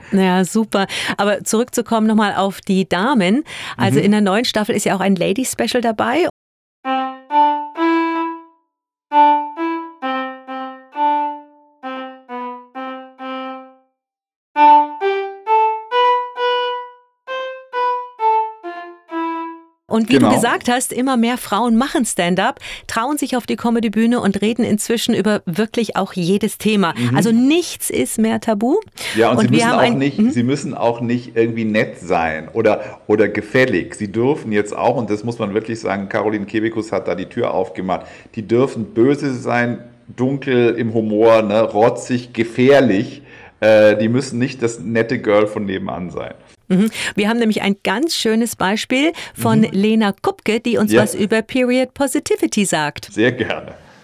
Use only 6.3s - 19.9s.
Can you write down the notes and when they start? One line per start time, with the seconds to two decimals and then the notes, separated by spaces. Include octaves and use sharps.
6.85 C4
7.31 D4
7.76 E4
9.12 D4
9.57 E4
10.03 C4
10.48 C4
10.93 D4
11.84 C4
12.29 B3
12.75 C4
13.20 C4
14.56 D4
15.01 G4
15.47 A4
15.92 B4
16.37 B4
17.28 C5
17.74 B4
18.19 A4
18.64 F4
19.10 E4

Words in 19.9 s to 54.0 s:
Und wie genau. du gesagt hast, immer mehr Frauen machen Stand-up, trauen sich auf die Comedy-Bühne und reden inzwischen über wirklich auch jedes Thema. Mhm. Also nichts ist mehr tabu. Ja, und, und sie, müssen auch nicht, mhm. sie müssen auch nicht irgendwie nett sein oder, oder gefällig. Sie dürfen jetzt auch, und das muss muss man wirklich sagen, Caroline Kebekus hat da die Tür aufgemacht. Die dürfen böse sein, dunkel im Humor, ne, rotzig, gefährlich. Äh, die müssen nicht das nette Girl von nebenan sein. Mhm. Wir haben nämlich ein ganz schönes Beispiel von mhm. Lena Kupke, die uns ja. was über Period Positivity sagt. Sehr gerne.